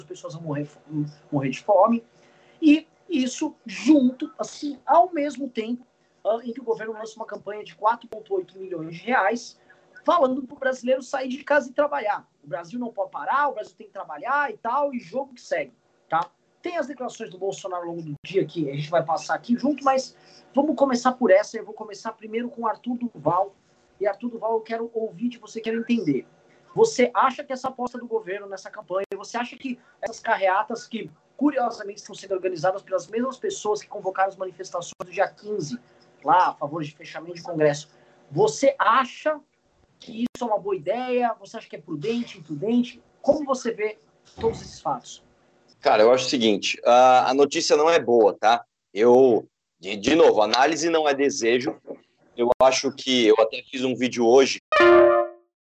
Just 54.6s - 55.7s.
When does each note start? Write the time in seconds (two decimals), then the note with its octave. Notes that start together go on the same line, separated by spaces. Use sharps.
54.72 D#5
54.76 D5
54.80 F4